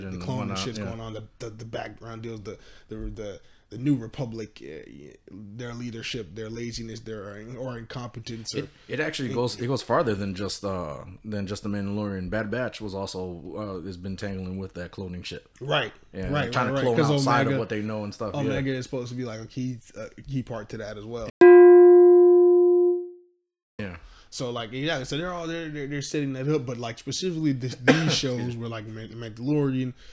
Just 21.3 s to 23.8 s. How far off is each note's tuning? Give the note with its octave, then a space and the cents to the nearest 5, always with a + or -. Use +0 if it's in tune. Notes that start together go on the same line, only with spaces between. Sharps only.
F4 +25